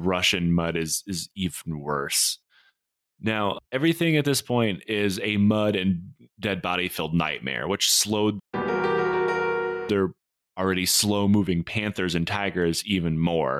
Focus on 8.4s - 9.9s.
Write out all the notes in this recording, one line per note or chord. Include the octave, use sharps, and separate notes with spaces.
E2 B2 G3 G4
F#4 A#4
G4
F#4 A#4
F#4 A#4
F#4 A#4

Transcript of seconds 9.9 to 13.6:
their already slow moving panthers and tigers even more.